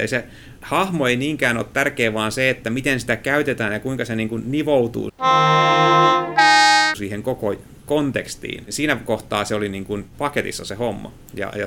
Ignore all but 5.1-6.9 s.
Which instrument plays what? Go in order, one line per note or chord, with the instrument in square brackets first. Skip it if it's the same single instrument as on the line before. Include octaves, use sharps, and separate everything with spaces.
[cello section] D#3 F4 [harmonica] C4
[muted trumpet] D#4 [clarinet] G#5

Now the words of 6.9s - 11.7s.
siihen koko kontekstiin. Siinä kohtaa se oli niin kuin paketissa se homma, ja, ja